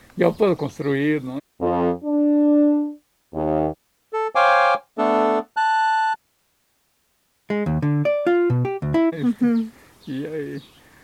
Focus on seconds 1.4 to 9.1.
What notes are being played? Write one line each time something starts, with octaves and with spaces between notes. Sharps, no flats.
F2
D4
D#2
A4
C5 C#5 F5 G5 G#5 D6
A3 B3 D4 A4
A5 F#6
G#3
D#2
D3
D5
F4
B2
G4
D2
E4